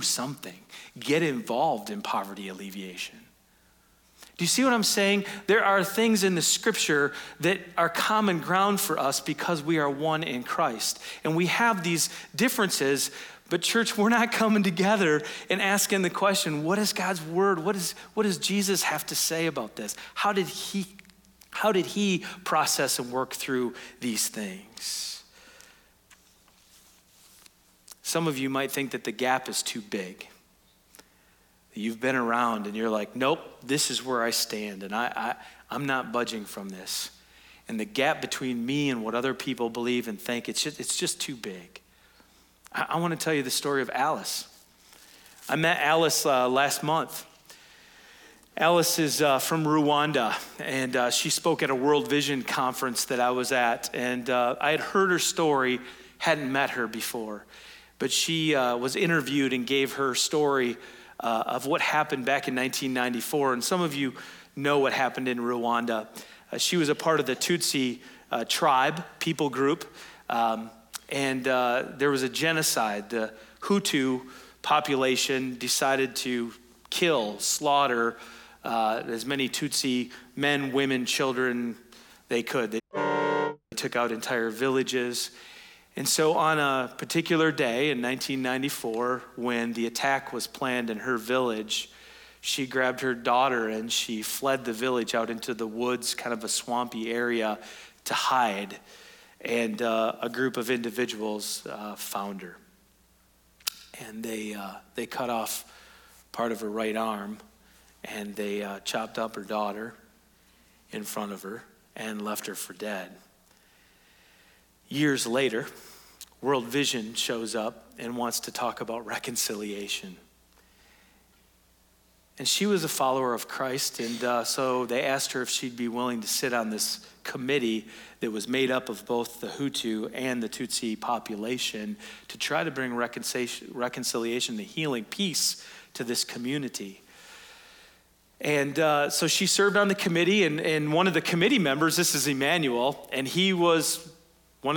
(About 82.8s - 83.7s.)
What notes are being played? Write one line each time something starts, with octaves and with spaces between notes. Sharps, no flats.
D3 F#3 G3 A4 A#4 C5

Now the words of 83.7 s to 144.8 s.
took out entire villages. And so, on a particular day in 1994, when the attack was planned in her village, she grabbed her daughter and she fled the village out into the woods, kind of a swampy area, to hide. And uh, a group of individuals uh, found her. And they, uh, they cut off part of her right arm and they uh, chopped up her daughter in front of her and left her for dead. Years later, World Vision shows up and wants to talk about reconciliation. And she was a follower of Christ, and uh, so they asked her if she'd be willing to sit on this committee that was made up of both the Hutu and the Tutsi population to try to bring reconciliation, reconciliation the healing, peace to this community. And uh, so she served on the committee, and, and one of the committee members, this is Emmanuel, and he was one